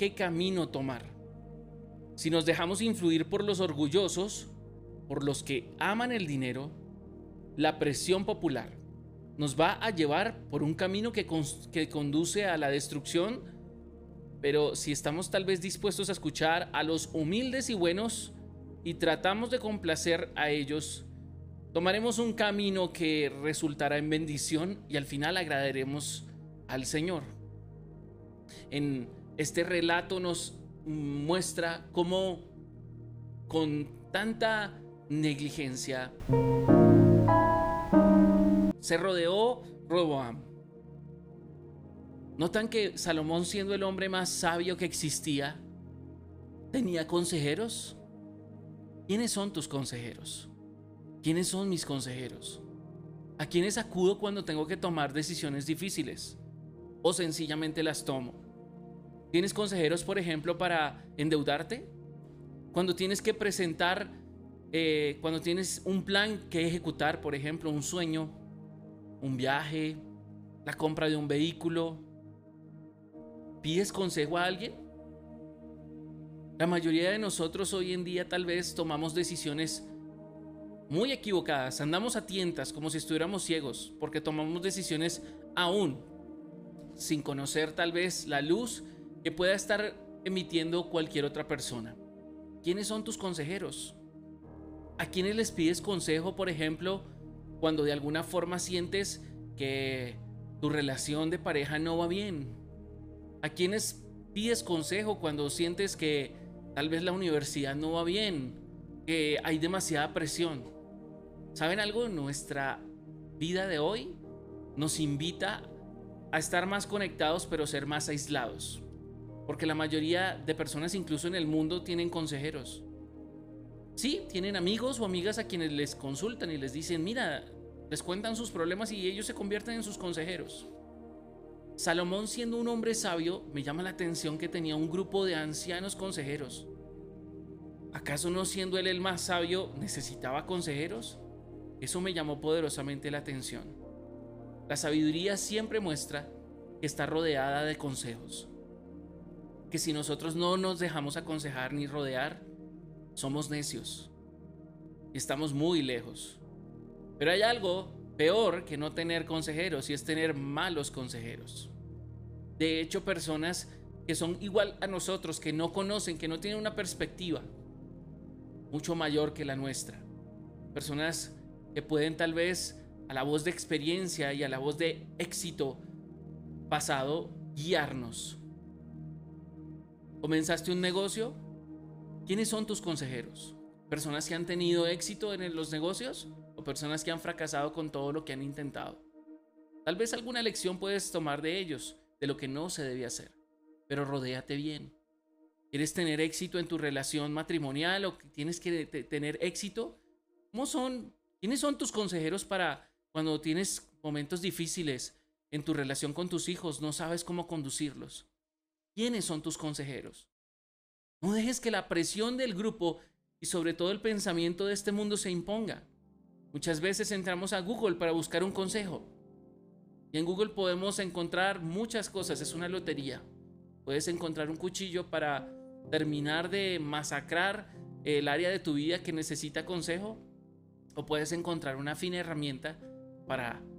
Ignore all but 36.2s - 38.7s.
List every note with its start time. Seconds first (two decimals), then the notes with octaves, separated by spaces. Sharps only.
36.29 C3 A#4
36.68 A2 E3 C#4 D#4 F4
37.28 E5 G#5 B5
37.93 G3 D4 D#4